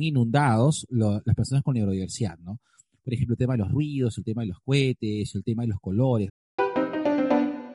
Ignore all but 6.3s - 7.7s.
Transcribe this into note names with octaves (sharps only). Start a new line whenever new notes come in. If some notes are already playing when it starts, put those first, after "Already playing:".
G4 B4
C4 D#4
D#4
D4
C4
B3 D4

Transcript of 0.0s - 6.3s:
inundados lo- las personas con neurodiversidad, ¿no? Por ejemplo, el tema de los ruidos, el tema de los cohetes, el tema de los colores,